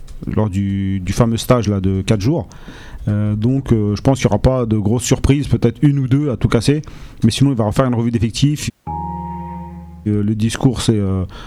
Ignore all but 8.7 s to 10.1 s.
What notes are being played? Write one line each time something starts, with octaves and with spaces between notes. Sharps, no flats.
D#2 F3 G#5 A#5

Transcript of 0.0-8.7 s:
lors du, du fameux stage là, de 4 jours. Euh, donc euh, je pense qu'il n'y aura pas de grosses surprises, peut-être une ou deux à tout casser. Mais sinon, il va refaire une revue d'effectifs.